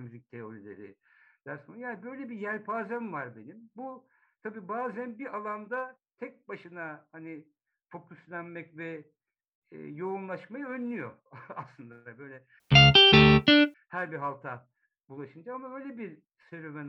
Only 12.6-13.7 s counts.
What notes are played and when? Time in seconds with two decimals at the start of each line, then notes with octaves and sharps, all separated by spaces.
12.71 C#2 F5
12.95 G4
13.12 D2 A3 G4
13.48 D4